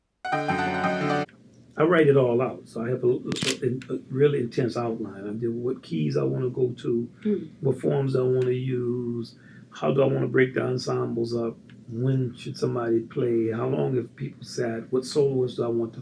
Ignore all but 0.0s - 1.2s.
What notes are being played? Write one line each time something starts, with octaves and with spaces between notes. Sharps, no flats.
F#5
D3 D#5 G5
F#2 G5
F#5 A5
F#3
F#5
F#2 D#5 G5
D3
D5 F#5